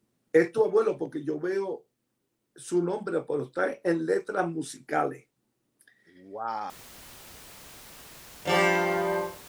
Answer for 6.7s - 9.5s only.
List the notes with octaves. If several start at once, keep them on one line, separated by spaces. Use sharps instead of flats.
G2 F3 G4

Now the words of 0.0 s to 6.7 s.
es tu abuelo porque yo veo su nombre, pero está en letras musicales. Wow.